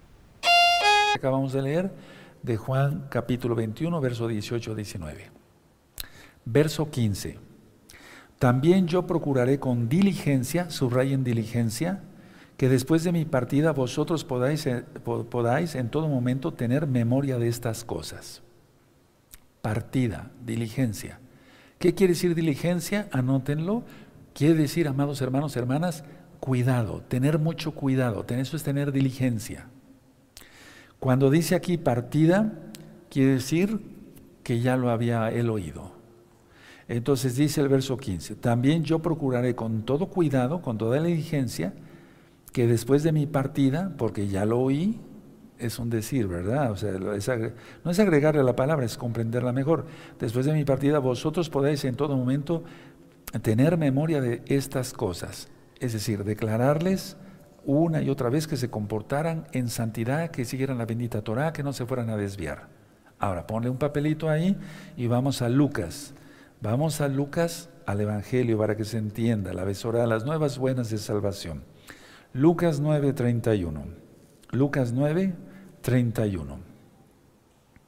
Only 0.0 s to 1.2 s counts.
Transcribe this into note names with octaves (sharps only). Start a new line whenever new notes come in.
F5
G#4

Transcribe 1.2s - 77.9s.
acabamos de leer de Juan capítulo 21, verso 18-19. Verso 15. También yo procuraré con diligencia, subrayen diligencia, que después de mi partida vosotros podáis, eh, podáis en todo momento tener memoria de estas cosas. Partida, diligencia. ¿Qué quiere decir diligencia? Anótenlo. Quiere decir, amados hermanos, hermanas, cuidado, tener mucho cuidado. Eso es tener diligencia. Cuando dice aquí partida, quiere decir que ya lo había él oído. Entonces dice el verso 15, también yo procuraré con todo cuidado, con toda diligencia, que después de mi partida, porque ya lo oí, es un decir, ¿verdad? O sea, no es agregarle la palabra, es comprenderla mejor. Después de mi partida, vosotros podáis en todo momento tener memoria de estas cosas, es decir, declararles una y otra vez que se comportaran en santidad, que siguieran la bendita Torah, que no se fueran a desviar. Ahora, ponle un papelito ahí y vamos a Lucas. Vamos a Lucas, al Evangelio, para que se entienda la besora, las nuevas buenas de salvación. Lucas 9:31. Lucas 9:31.